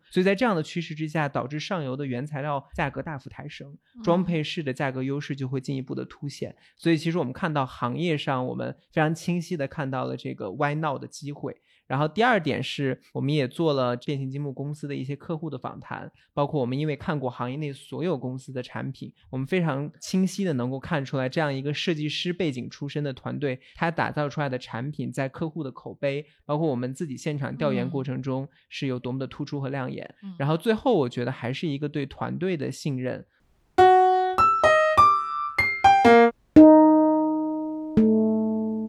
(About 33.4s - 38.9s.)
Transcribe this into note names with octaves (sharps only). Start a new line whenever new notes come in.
F#4
E6
D#5
D6
C7
G5
A#3
D#4
A3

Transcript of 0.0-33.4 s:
所以在这样的趋势之下，导致上游的原材料价格大幅抬升，装配式的价格优势就会进一步的凸显。所以其实我们看到行业上，我们非常清晰的看到了这个 Why Now 的机会。然后第二点是，我们也做了变形积木公司的一些客户的访谈，包括我们因为看过行业内所有公司的产品，我们非常清晰的能够看出来，这样一个设计师背景出身的团队，他打造出来的产品在客户的口碑，包括我们自己现场调研过程中是有多么的突出和亮眼。然后最后，我觉得还是一个对团队的信任。